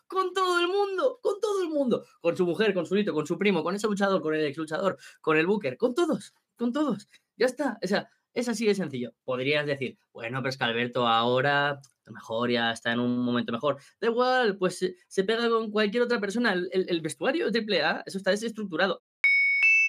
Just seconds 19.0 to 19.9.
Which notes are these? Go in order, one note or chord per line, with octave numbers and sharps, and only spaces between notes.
C#7
E7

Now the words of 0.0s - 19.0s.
Con todo el mundo, con todo el mundo. Con su mujer, con su hito, con su primo, con ese luchador, con el ex luchador, con el Booker, con todos, con todos. Ya está. O sea, es así de sencillo. Podrías decir, bueno, pero es que Alberto ahora mejor ya está en un momento mejor. Da igual, pues se, pega con cualquier otra persona. El, el, vestuario de AAA, eso está desestructurado.